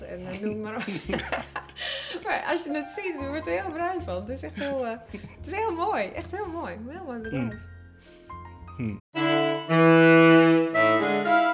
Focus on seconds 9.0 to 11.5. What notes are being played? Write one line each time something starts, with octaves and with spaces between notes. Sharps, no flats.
D3 E4
E3
A2 D#4 E5
D3 G#3
E4 F5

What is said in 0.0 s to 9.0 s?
En noem maar op. maar als je het ziet, je wordt er heel blij van. Het is echt heel, eh, het is heel mooi. Echt heel mooi. Een heel mooi bedrijf. hm.